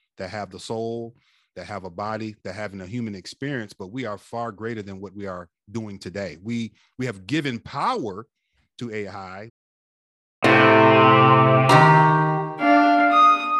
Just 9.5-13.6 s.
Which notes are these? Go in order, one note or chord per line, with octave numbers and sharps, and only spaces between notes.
A2 C3
D#3 G4 A#5
D4 F5
D#6